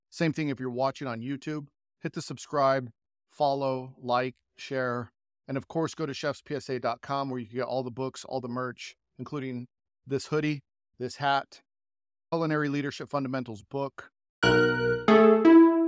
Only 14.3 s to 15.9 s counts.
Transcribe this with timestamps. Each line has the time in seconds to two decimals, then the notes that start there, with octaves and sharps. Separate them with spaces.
14.43 B1 A#4 F#6
15.08 A3 G#4 A4
15.45 E4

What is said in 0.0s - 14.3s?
Same thing if you're watching on YouTube, hit the subscribe, follow, like, share, and of course, go to chefspsa.com where you can get all the books, all the merch, including this hoodie, this hat, Culinary Leadership Fundamentals book,